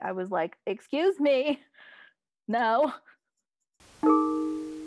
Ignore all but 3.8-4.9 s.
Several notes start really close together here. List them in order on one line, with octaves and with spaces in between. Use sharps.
D#4 A#4 G#4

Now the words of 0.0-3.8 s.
I was like, "Excuse me, no."